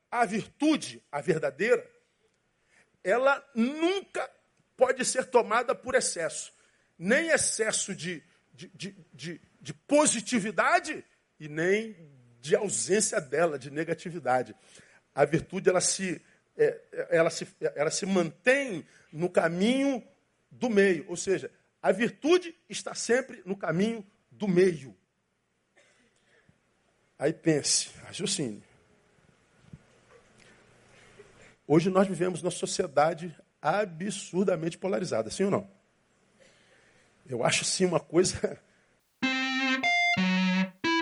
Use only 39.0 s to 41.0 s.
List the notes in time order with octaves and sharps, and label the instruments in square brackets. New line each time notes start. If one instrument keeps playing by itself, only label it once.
[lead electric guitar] C4
F5
F#3
E4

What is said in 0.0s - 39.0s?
a virtude, a verdadeira, ela nunca pode ser tomada por excesso. Nem excesso de, de, de, de, de positividade e nem de ausência dela, de negatividade. A virtude, ela se, é, ela se, ela se mantém no caminho do meio. Ou seja, a virtude está sempre no caminho do meio. Aí pense, raciocine. Hoje nós vivemos numa sociedade absurdamente polarizada, sim ou não? Eu acho sim uma coisa